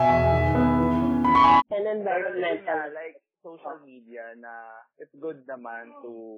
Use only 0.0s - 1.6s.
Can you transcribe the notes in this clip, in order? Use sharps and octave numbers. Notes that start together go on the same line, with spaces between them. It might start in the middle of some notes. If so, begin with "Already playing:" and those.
Already playing: B2 E5 G#5
E2
D#3
B3
E3
C#4
E3 B5
C#6
G#5 B5